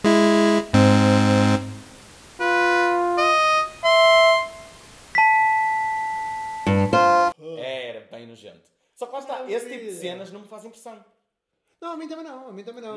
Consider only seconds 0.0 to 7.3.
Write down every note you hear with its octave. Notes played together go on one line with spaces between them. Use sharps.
G#3 E4
G#2 C4
F4 B4
D#5
E5 C6
A5 B6
G2
F4 C5